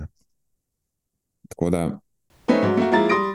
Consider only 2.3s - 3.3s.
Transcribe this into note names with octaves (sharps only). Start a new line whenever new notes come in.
A3 C4 C#4 D#4 B4
G#2 F#3
A3 A#3 F#4
F3 G#3 A#3 E4 A#5 A6
G3 C6 D#6 A#6 D7